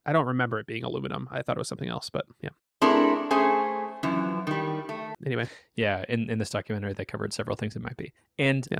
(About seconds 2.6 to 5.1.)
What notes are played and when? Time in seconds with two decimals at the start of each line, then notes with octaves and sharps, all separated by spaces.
2.82 A3 C4 D4 E4 G#4 A#4
3.31 A3 C#4 G#4 C5 G#5
4.03 F#2 E3 F3
4.47 D#3 G3
4.89 A3